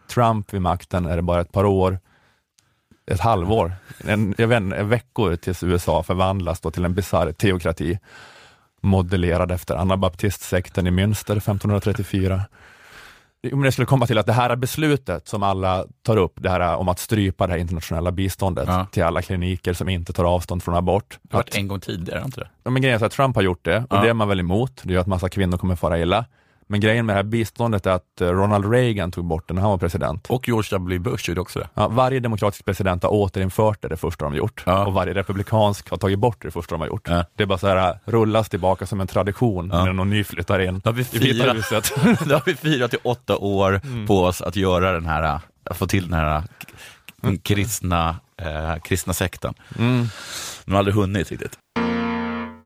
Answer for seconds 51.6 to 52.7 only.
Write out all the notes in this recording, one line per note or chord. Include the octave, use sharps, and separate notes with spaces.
F2 A#3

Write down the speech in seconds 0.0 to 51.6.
Trump vid makten är det bara ett par år, ett halvår, en, jag vet, inte, veckor tills USA förvandlas till en bisarr teokrati modellerad efter anabaptistsekten i Münster 1534. men jag skulle komma till att det här beslutet som alla tar upp, det här om att strypa det internationella biståndet Ja. till alla kliniker som inte tar avstånd från abort. Det har varit en gång tidigare, inte det? ja, men grejen är att Trump har gjort det och Ja. det är man väl emot. Det gör att massa kvinnor kommer fara illa. Men grejen med det här biståndet är att eh, Ronald Reagan tog bort det när han var president. Och George W. Bush gjorde också det. Ja, varje demokratisk president har återinfört det, det första de gjort. Ja. Och varje republikansk har tagit bort det, första de har gjort. Ja. Det är bara så här, rullas tillbaka som en tradition Ja. när någon ny flyttar in Då har vi i Vita fyra, huset. då har vi fyra till åtta år på oss att göra den här, att få till den här k- kristna, eh, kristna sekten. De har aldrig hunnit riktigt.